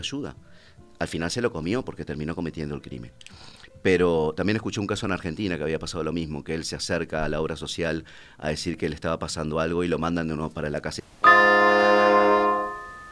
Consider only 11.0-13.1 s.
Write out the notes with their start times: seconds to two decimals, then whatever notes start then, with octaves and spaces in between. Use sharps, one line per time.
11.24 G#2 F4 D#6 A6